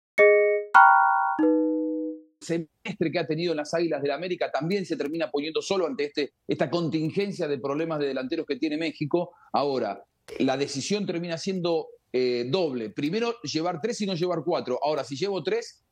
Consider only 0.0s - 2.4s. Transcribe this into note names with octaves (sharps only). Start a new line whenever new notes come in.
G#4 D#5 A#6 C#7
G5 A#5 B5 C#6 F6 F#6
D#4 B4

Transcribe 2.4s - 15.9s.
semestre que ha tenido en las Águilas del América, también se termina poniendo solo ante este, esta contingencia de problemas de delanteros que tiene México. Ahora, la decisión termina siendo eh, doble. Primero, llevar tres y no llevar cuatro. Ahora, si llevo tres,